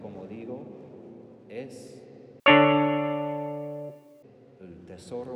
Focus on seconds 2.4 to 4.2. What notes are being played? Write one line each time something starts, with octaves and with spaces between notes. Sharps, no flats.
D3 D4 C#5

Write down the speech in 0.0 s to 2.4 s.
Como digo, es